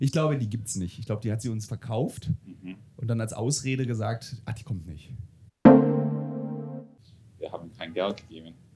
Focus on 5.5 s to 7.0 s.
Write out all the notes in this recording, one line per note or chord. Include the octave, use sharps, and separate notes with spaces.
D3 A3 A#3 C4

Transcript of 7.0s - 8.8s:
Wir haben kein Geld gegeben.